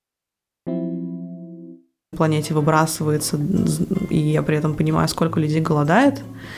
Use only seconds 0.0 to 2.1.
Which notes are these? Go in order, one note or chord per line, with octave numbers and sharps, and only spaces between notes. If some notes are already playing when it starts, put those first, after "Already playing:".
F3 F#3 C4 E4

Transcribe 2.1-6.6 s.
планете выбрасывается, и я при этом понимаю, сколько людей голодает.